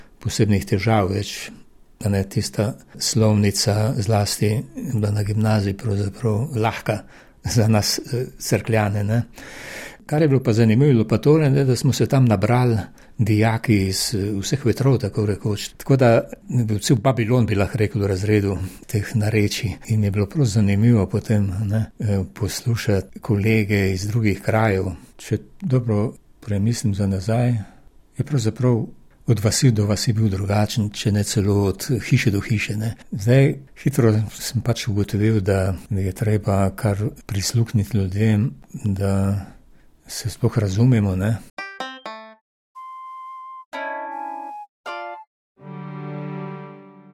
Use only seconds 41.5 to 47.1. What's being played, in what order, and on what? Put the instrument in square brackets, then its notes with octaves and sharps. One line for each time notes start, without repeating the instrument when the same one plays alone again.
[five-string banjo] G4
C4
A3
[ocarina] C6
[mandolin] C#4 D4 E4 [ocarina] D#5
[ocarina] G#5
[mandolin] F4 D5 F5 [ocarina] A5
[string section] D3 F#3 G3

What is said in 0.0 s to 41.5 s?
posebnih težav več. Ne tista slovnica zlasti bila na gimnaziji pravzaprav lahka za nas eh, crkljane. Ne. Kar je bilo pa zanimivo, pa to, ne, da smo se tam nabrali dijaki iz eh, vseh vetrov, tako rekoč. Tako da je bil cel Babilon, bi lahko rekel, v razredu teh nareči. In je bilo prav zanimivo potem ne, eh, poslušati kolege iz drugih krajev. Če dobro premislim za nazaj, je pravzaprav. Od vasi do vasi bil drugačen, če ne celo od hiše do hiše. Ne. Zdaj, hitro sem pač ugotovil, da je treba kar prisluhniti ljudem, da se sploh razumemo, ne?